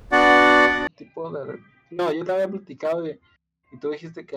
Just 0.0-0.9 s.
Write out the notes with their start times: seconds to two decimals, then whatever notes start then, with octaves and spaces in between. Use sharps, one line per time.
0.12 B3 D4 F#4 D5 F#5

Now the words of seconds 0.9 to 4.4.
tipo de... No, yo te había platicado y y tú dijiste que